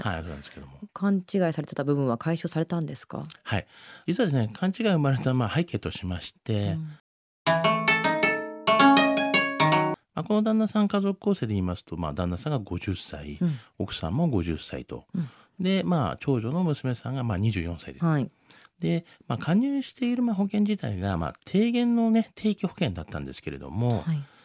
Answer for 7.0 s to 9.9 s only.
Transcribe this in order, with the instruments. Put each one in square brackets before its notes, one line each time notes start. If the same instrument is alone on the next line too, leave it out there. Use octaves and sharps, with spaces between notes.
[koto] E3
A3
A4
D#4
A4
A3
C#4
D#5
G#5
C#5
D#3
F#3